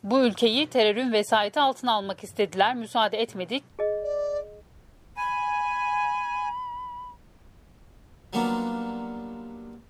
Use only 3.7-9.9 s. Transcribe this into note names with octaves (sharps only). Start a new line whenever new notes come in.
G#4 D#5
D5
G#5 B5
F#3 G3 A#3 B3 D4 F4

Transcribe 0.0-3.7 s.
Bu ülkeyi terörün vesayeti altına almak istediler. Müsaade etmedik.